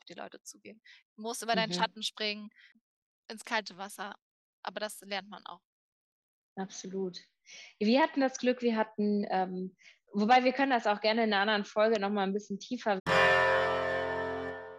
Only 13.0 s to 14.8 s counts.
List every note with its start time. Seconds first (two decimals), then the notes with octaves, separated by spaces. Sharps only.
13.06 F2 C3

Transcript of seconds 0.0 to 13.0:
die Leute zugehen. Du musst über deinen Mhm. Schatten springen, ins kalte Wasser. Aber das lernt man auch. Absolut. Wir hatten das Glück, wir hatten, ähm, wobei wir können das auch gerne in einer anderen Folge nochmal ein bisschen tiefer.